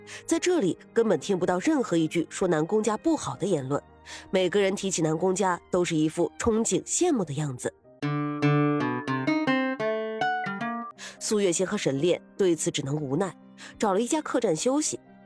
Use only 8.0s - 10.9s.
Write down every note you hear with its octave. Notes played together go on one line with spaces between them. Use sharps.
D3
D3
B2
C3
D#4
C4
A3
F#5
G3
A#3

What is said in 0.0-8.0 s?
在这里根本听不到任何一句说南宫家不好的言论。每个人提起南宫家，都是一副憧憬、羡慕的样子。